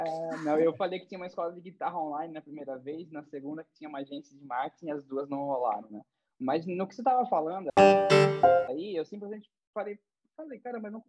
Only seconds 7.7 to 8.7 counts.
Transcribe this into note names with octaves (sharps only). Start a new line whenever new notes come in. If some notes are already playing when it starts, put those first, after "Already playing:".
G2 D5 G5
D3 G3
C5 F5